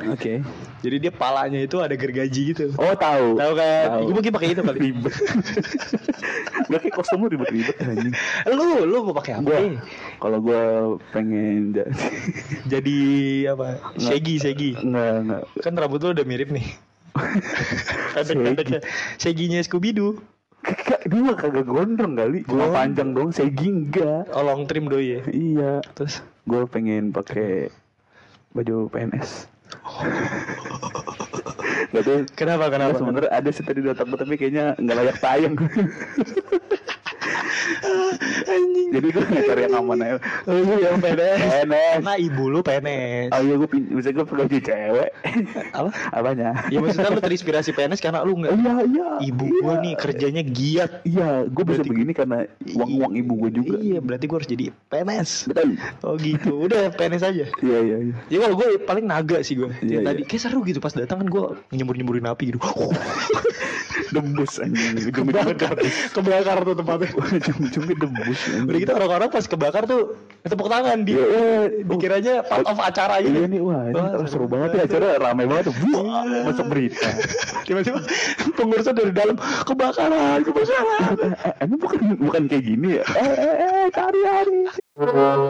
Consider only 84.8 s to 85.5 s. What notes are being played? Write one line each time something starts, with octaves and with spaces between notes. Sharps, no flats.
D3
B3
C#3